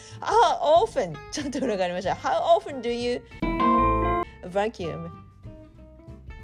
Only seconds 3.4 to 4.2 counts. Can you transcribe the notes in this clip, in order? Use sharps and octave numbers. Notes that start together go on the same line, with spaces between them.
E1 E4
A#3 C5
A1 A4
F4 F5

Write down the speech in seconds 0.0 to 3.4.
How often ちょっと裏返りました How often do you